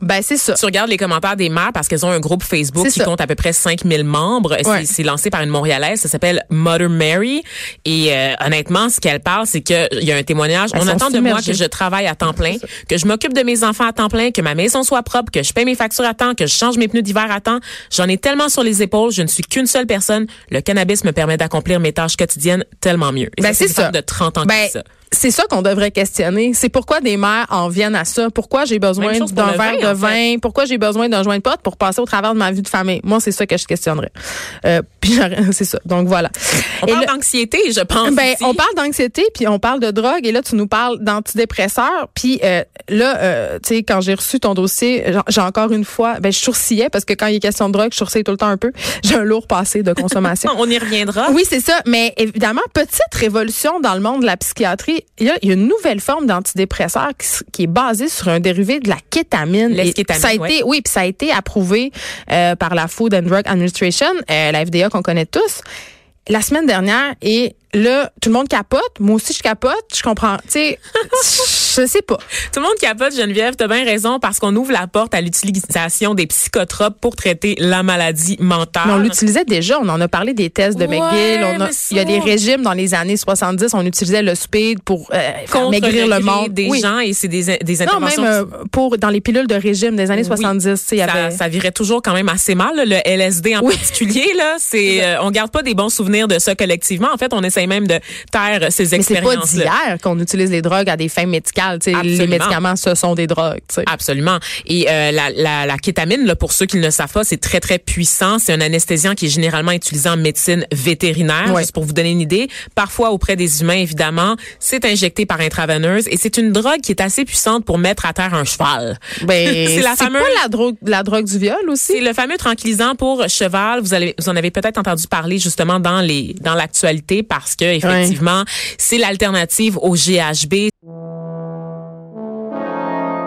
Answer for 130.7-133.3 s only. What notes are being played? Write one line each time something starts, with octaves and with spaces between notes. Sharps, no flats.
E3
A3
F3 A3 C#4 D#4